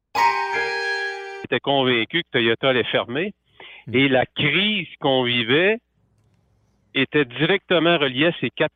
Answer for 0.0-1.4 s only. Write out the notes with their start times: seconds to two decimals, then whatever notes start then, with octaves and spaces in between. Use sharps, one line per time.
0.15 G4 G#5 A#5 C6 B6 C#7 D#7
0.53 A#4 G#5 C7 D7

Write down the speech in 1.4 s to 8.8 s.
étaient convaincus que Toyota allait fermer. Hmm. Et la crise qu'on vivait, était directement relié à ces quatre